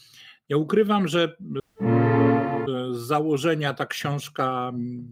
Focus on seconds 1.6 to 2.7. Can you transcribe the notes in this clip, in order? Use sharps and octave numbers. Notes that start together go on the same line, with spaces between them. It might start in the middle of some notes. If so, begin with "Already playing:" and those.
A#2 C#3 F4 A4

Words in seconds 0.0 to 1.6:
Ja ukrywam, że e,